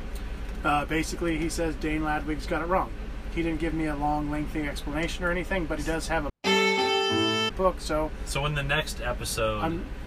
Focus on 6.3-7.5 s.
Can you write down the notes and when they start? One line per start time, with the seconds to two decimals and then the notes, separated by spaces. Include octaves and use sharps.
6.44 G3 A4
6.77 G4 A4
7.10 A2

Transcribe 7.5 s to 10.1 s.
book, so So in the next episode, I'm-